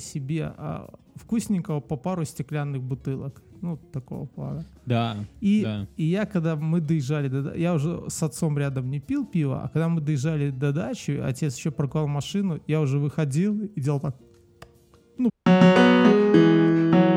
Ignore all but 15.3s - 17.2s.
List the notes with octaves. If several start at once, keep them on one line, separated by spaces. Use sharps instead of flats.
F#3
F#3
B3
G#3
E3
F#3